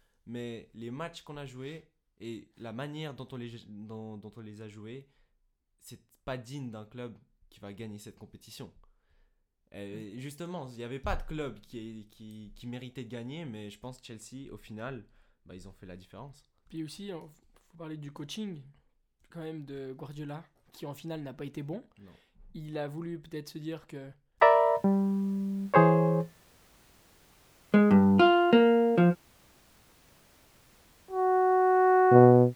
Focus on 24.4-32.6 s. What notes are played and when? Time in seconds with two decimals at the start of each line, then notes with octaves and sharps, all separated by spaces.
24.41 A#4 D5 E5 A#5 B5
24.84 G3
25.74 E3 G#4 C5 C#5
27.74 G#3
27.91 G2
28.19 F4
28.53 A#3
28.98 F3
31.11 F#4
32.11 B2